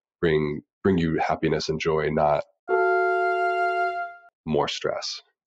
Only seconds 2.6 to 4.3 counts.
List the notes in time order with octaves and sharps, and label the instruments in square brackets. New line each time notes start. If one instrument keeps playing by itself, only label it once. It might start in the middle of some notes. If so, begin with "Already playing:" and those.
[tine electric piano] F#4 A4 [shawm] F5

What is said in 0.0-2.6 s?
bring bring you happiness and joy not